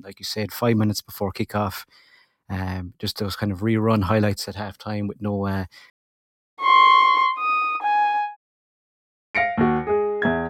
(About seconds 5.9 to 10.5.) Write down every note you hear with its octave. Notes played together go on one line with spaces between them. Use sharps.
C6 C#6
D#6
G#5
F5 A#6 C#7 D7
D#2 F#4
G#3 G#4
E2 E5 G#6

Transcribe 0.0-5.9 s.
Like you said, five minutes before kickoff, um, just those kind of rerun highlights at halftime with no uh,